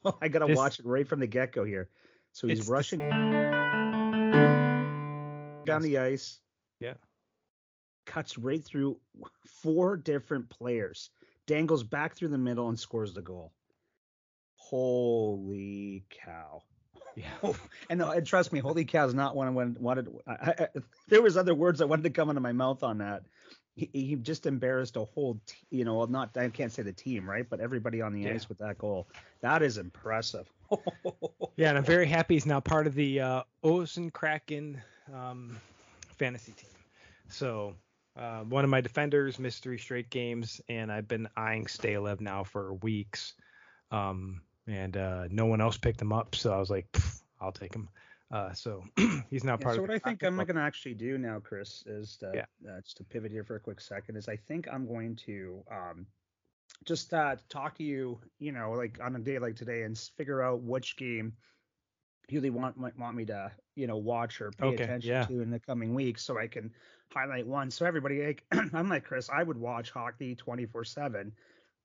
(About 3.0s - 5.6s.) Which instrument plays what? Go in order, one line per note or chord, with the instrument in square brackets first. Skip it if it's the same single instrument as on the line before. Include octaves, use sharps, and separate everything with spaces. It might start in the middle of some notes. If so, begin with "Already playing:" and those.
Already playing: [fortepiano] D3
[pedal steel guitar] A3
D4
B4
A3
A3
A3
[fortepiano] D3 [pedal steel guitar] B3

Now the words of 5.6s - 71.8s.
down the ice. Yeah. Cuts right through four different players, dangles back through the middle, and scores the goal. Holy cow. Yeah. and, and trust me, holy cow is not one I wanted. I, I, there was other words I wanted to come into my mouth on that he, he just embarrassed a whole, t- you know, not I can't say the team, right, but everybody on the yeah. ice with that goal. That is impressive. yeah, and I'm very happy he's now part of the uh, Osen Kraken um, fantasy team. So uh, one of my defenders missed three straight games, and I've been eyeing Stalev now for weeks. Um, and uh, no one else picked him up, so I was like, I'll take him. Uh, so he's now part yeah, so of. So what I think I'm going to actually do now, Chris, is to, yeah. uh, just to pivot here for a quick second, is I think I'm going to um, just uh, talk to you, you know, like on a day like today, and figure out which game you really want might want me to, you know, watch or pay okay, attention yeah. to in the coming weeks, so I can highlight one. So everybody, like, I'm like Chris, I would watch hockey 24 seven